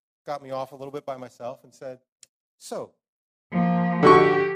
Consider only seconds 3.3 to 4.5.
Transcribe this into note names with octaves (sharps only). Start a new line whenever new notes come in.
F3 A#3
D3 F#4 G4 C#6